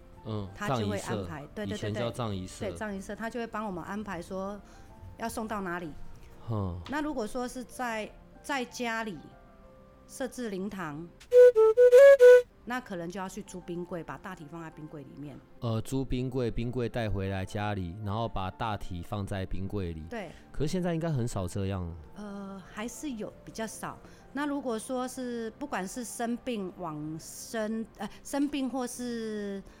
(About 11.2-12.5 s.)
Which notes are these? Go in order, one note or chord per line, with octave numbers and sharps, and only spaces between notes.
B4
A4
B4
B4
C#5
B4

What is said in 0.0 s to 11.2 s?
嗯，他就会安排，对对对对，葬仪社，对葬仪社，他就会帮我们安排说要送到哪里，嗯，那如果说是在在家里设置灵堂。